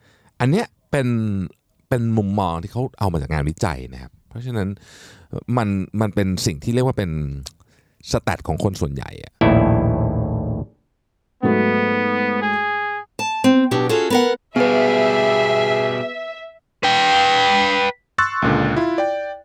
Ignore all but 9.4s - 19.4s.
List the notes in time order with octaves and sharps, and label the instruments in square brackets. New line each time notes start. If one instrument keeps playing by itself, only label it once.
[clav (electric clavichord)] A#1 D#2 A2 E4
[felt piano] G#2 F#3 A3 [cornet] B3
[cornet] G#4
[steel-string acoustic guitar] A5
C4
B2 F#3 D4 G4
C#4 F4 F#4 G#4 A4
B3 A#4 F#5
[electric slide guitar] B2 G3 [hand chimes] B3 B4 [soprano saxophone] G#4 [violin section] E5
[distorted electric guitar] B4 G5
[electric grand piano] C6 C#6 E6 F#6 A6
C#2 A#2 D3
E4 F4
D5 G5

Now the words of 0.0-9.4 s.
อันเนี้ยเป็นเป็นมุมมองที่เขาเอามาจากงานวิจัยนะครับ เพราะฉะนั้นมันมันเป็นสิ่งที่เรียกว่าเป็นสแตทของคนส่วนใหญ่